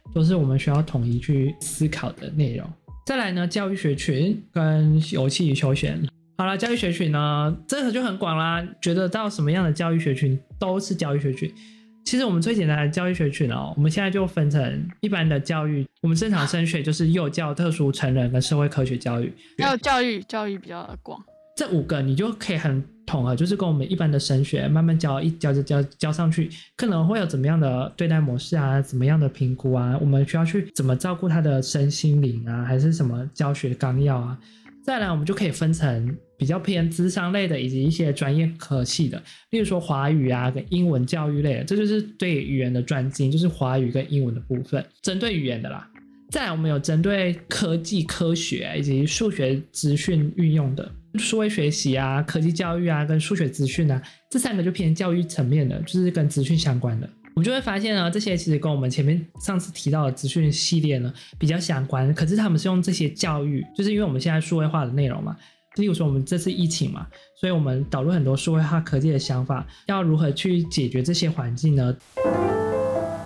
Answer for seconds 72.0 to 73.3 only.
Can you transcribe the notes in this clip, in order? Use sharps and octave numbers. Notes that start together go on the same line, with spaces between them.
C5
A1 G2 E3 B4
F4
G4
A4
C5
E4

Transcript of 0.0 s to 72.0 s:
都是我们需要统一去思考的内容。再来呢，教育学群跟游戏与休闲。好了，教育学群呢，这个就很广啦。觉得到什么样的教育学群都是教育学群。其实我们最简单的教育学群哦，我们现在就分成一般的教育，我们正常升学就是幼教、特殊成人跟社会科学教育。还有教育，教育比较广。这五个你就可以很统合，就是跟我们一般的升学慢慢教，一教就教教上去，可能会有怎么样的对待模式啊，怎么样的评估啊，我们需要去怎么照顾他的身心灵啊，还是什么教学纲要啊。再来，我们就可以分成比较偏咨商类的，以及一些专业科系的，例如说华语啊跟英文教育类的，这就是对语言的专精，就是华语跟英文的部分，针对语言的啦。再来，我们有针对科技、科学以及数学资讯运用的，数位学习啊、科技教育啊跟数学资讯啊，这三个就偏教育层面的，就是跟资讯相关的。我们就会发现呢，这些其实跟我们前面上次提到的资讯系列呢比较相关，可是他们是用这些教育，就是因为我们现在数位化的内容嘛，例如说我们这次疫情嘛，所以我们导入很多数位化科技的想法，要如何去解决这些环境呢？